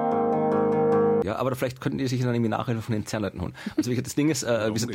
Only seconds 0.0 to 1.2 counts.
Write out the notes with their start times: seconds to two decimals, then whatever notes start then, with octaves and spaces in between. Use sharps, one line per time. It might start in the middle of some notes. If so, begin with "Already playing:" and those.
Already playing: D#3 A#3 C4
0.11 G#2
0.32 D#3
0.52 G#2
0.72 D#3
0.92 G#2